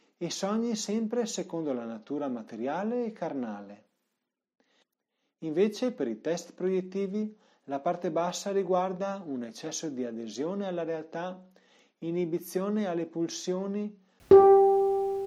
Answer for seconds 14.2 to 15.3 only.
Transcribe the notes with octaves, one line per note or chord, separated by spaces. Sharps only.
G4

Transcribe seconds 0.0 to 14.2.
e sogni sempre secondo la natura materiale e carnale. Invece per i test proiettivi la parte bassa riguarda un eccesso di adesione alla realtà, inibizione alle pulsioni,